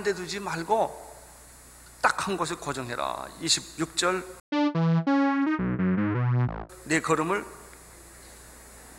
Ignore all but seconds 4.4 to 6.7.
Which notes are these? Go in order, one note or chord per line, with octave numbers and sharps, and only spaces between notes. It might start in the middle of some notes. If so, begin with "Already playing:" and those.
D4
E3
C#4
D#4
B1
F#2
G#2
B2
A1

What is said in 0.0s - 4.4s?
데 두지 말고 딱한 곳에 고정해라. 26절